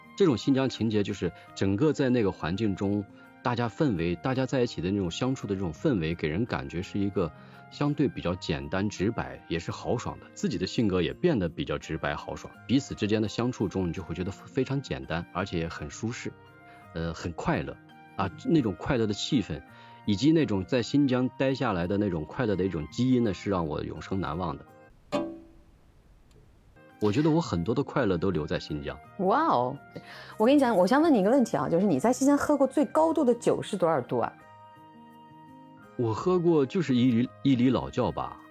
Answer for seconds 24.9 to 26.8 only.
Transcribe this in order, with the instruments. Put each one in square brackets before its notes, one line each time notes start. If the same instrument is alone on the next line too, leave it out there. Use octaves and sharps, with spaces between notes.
[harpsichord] G3 B3 C#4 E4 G4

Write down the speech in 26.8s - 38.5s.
我觉得我很多的快乐都留在新疆。哇哦，我跟你讲，我想问你一个问题啊，就是你在新疆喝过最高度的酒是多少度啊？我喝过就是伊犁伊犁老窖吧。